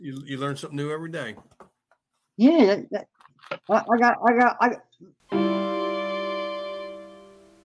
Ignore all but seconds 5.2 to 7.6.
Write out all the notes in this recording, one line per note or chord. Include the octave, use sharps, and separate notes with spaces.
G3 E4 F4 D5 C6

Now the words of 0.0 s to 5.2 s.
you, you learn something new every day. Yeah, that, that, I, I got, I got, I, got-